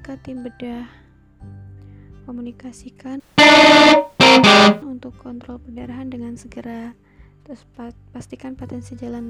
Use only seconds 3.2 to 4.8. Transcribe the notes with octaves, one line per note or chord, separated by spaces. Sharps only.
D4 D#4
C4 A#4
G#3 G4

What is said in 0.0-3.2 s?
ke tim bedah. Komunikasikan